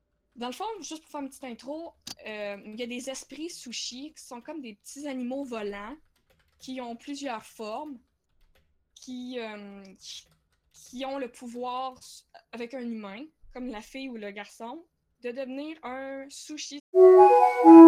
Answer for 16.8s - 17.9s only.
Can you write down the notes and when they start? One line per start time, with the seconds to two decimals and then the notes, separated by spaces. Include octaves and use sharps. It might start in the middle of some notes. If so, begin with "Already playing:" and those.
16.94 F#4 E5
17.17 G#5
17.29 B4
17.41 F#5
17.64 E4 G#5